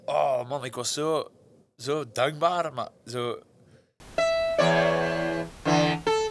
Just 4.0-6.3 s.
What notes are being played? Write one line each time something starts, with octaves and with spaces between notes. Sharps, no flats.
E5
E2 C#5 D5
D3 E3
A4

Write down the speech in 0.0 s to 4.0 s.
Oh man, ik was zo, zo dankbaar, maar zo...